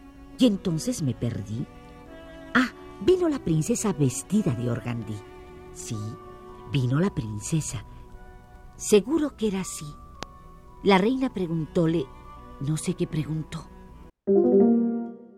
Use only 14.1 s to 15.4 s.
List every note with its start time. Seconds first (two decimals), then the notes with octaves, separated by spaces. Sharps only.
14.27 G3
14.35 F4
14.44 B3
14.52 G3
14.60 A#3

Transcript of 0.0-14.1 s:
Y entonces me perdí. Ah, vino la princesa vestida de organdí. Sí, vino la princesa. Seguro que era así. La reina preguntóle, no sé qué preguntó.